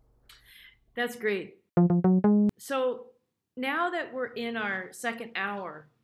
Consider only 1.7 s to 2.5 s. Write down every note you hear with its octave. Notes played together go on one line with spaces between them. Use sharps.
F3
F3
F#3
G#3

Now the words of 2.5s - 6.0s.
So now that we're in our second hour,